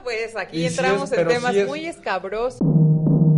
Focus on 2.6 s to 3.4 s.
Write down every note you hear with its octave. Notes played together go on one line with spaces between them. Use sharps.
D#3
D#3